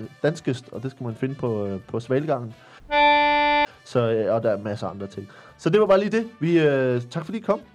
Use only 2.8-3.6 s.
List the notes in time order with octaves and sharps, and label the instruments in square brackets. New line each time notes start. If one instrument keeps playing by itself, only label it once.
[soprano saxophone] D4